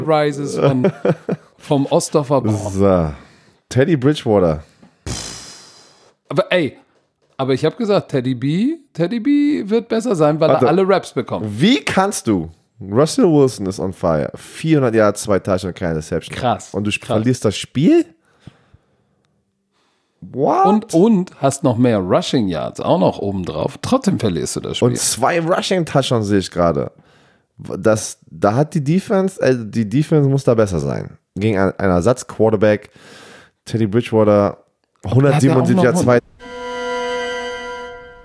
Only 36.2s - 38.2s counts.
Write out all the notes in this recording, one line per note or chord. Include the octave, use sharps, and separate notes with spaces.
B3 F5 B5 G6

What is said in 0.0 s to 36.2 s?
Rises von, vom Ostdorfer Bau. so. Teddy Bridgewater. Aber ey, aber ich habe gesagt, Teddy B, Teddy B wird besser sein, weil Warte. er alle Raps bekommt. Wie kannst du? Russell Wilson ist on fire. 400 Jahre, zwei Touchdowns, keine Deception. Krass, Und du krass. verlierst das Spiel? What? Und, und hast noch mehr Rushing Yards auch noch oben drauf. Trotzdem verlierst du das Spiel. Und zwei Rushing Touchdowns sehe ich gerade. Das, da hat die Defense, äh, die Defense muss da besser sein. Gegen ein- einen Ersatz-Quarterback, Teddy Bridgewater, 177 noch Jahre, zwei